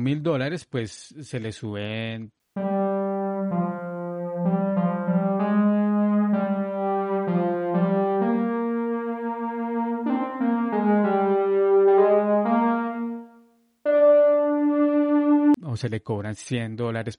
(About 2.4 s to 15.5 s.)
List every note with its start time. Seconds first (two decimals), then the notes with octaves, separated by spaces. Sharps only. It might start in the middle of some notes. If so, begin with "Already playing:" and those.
2.56 G3
3.51 F3
4.45 G3
4.76 F3
5.07 G3
5.39 G#3
6.33 G3
7.27 F3
7.74 G3
8.21 A#3
10.06 D4
10.10 C4
10.40 A#3
10.72 G#3
11.04 G3
11.87 G3
11.98 G#3
12.45 A#3
13.85 D4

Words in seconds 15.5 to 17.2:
o se le cobran 100 dólares,